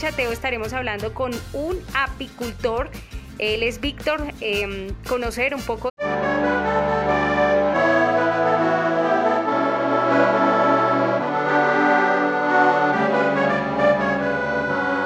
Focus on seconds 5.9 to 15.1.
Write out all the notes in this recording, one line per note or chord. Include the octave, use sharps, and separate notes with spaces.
D2 D3 G3 D5
C#5
B4
A4
A4
D5
A2 E3 B3 E4 C#5
B4
B4
A4
F#4
G4
A4
B2 G3 C#4 E4 A4
A4
B4
A4
D3 F#3 B3 D4 B4
A4
G4
G4
F#4
D2 C#3 G3 G4
B4
C#5
D5
D5
C#5
B4
G2 F#3 C#4